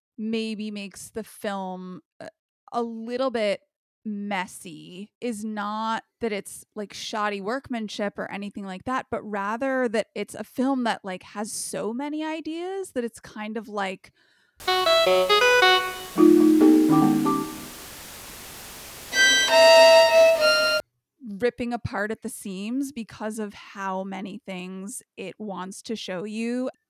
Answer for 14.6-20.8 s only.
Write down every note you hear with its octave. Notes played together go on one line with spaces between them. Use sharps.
F#4
E5
F#3
G#4
B4
F#4
F#3 A3 D#4 F4
A3 D#4
A#3 B3 D#4 G4 A4
D#3 C#4 D#4 E4 G5 D6
G#3 B3 G5
C#4 G4 A5 D6
G6 B6
E5 A#5
E5
D#5 F6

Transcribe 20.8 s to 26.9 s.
ripping apart at the seams because of how many things it wants to show you.